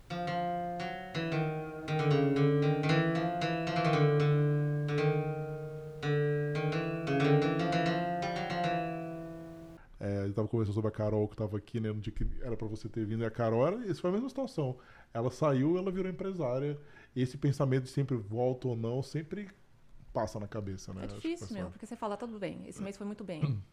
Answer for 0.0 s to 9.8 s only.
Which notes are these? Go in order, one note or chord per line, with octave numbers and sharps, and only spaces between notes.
F3
F3
F#3
E3
D#3
D#3
D3
C#3
D3
D#3
D#3
E3
F3
E3
F3
E3
D#3
D3
D3
D3
D#3
D3
D#3
E3
C#3
D3 D#3
E3
F3
E3
F3
G3
F#3
F3
E3